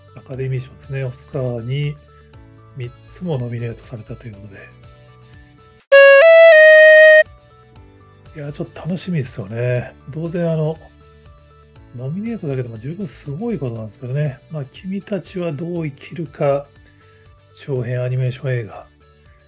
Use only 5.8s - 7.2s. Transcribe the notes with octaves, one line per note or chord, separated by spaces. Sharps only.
C#5
E5
D#5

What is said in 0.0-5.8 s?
アカデミー賞ですね、オスカーに 3つもノミネートされたということで、